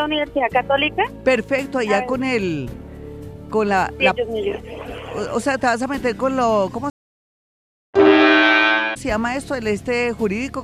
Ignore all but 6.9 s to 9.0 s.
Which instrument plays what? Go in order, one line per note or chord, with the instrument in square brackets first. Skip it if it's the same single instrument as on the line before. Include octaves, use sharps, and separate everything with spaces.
[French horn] A2 [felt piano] D#4 G4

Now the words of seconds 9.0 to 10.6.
se llama esto? El este jurídico,